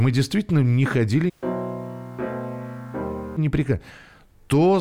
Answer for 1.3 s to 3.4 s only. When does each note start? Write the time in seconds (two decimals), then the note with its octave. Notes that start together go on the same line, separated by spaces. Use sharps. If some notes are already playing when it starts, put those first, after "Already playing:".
1.43 B2 F#3 C4 E4
2.18 B2 A3 C4
2.94 D#2 D#3 G3 C4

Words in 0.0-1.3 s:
мы действительно не ходили